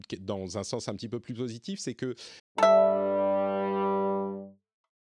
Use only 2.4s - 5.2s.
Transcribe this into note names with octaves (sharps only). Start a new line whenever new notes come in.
G2 G3 A4 E5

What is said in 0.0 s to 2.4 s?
dans un sens un petit peu plus positif, c'est que